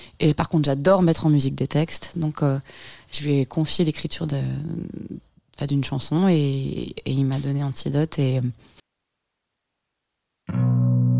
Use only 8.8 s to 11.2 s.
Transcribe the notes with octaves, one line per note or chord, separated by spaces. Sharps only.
B1 F2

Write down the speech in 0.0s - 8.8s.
et par contre, j'adore mettre en musique des textes, donc euh, je lui ai confié l'écriture de, d'une chanson, et, et il m'a donné Antidote, et euh,